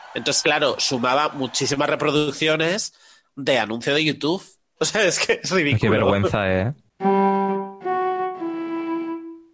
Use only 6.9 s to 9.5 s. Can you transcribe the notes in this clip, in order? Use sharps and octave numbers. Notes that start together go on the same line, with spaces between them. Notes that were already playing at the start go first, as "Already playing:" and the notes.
G3
F#4
E4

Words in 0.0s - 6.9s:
Entonces, claro, sumaba muchísimas reproducciones de anuncio de YouTube. O sea, es que es ridículo. Qué vergüenza, ¿eh?